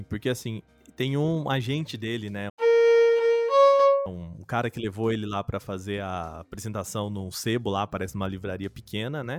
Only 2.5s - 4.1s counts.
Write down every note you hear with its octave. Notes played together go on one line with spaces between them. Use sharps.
A#4
A#4
C#5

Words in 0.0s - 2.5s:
Porque assim, tem um agente dele, né?